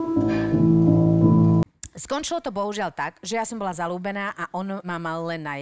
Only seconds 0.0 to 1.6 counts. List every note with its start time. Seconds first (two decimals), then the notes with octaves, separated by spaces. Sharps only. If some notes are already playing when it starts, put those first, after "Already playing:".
Already playing: E4
0.16 A1
0.52 A2 E3
0.87 A1
1.21 A2 E3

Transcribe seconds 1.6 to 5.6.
Skončilo to bohužiaľ tak, že ja som bola zalúbená a on ma mal len na